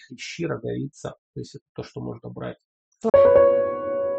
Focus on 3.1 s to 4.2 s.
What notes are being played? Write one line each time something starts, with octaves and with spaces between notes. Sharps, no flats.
C#5
B4
C#5